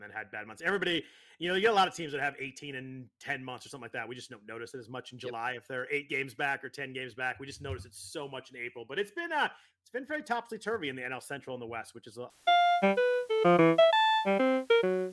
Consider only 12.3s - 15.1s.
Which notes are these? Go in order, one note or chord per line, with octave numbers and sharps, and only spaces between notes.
F5
G3
B4
A4
F3
E3
E5
A5
G3
C4
A#4
F#3